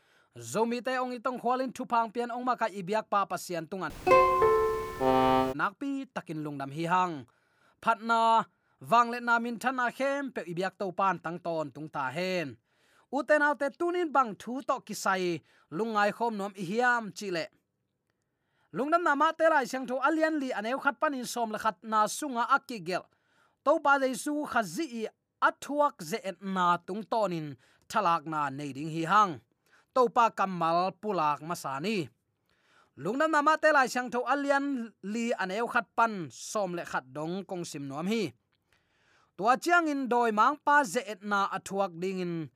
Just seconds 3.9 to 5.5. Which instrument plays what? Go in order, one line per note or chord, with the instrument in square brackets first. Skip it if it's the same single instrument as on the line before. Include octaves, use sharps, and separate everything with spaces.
[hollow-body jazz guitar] F#4 C5
[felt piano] A4
[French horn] C3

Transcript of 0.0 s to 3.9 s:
Zomi te ong itong khwalin thu phang pian ong ma ka ibyak pa pasian tunga